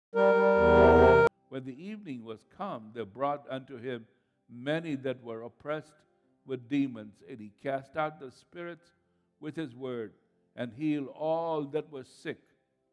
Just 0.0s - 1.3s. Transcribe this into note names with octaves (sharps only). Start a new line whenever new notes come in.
G3 A#4
G3
E2
C3
C3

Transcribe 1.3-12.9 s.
When the evening was come, they brought unto him many that were oppressed with demons, and he cast out the spirits with his word, and healed all that were sick,